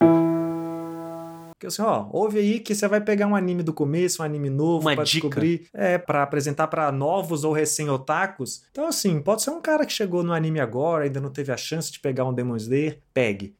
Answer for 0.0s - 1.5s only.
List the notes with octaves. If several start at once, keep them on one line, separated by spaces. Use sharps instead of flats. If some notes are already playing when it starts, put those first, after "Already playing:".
E3 E4